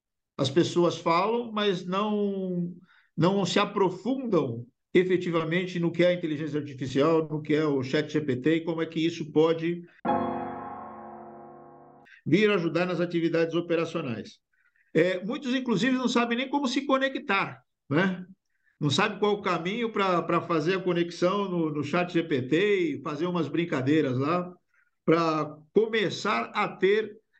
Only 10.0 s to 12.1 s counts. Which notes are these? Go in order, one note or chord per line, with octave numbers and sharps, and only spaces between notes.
D2 G2 A#2 C4 G#5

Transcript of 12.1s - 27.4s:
vir ajudar nas atividades operacionais. É, muitos, inclusive, não sabem nem como se conectar, né? não sabe qual o caminho para fazer a conexão no, no chat GPT e fazer umas brincadeiras lá, para começar a ter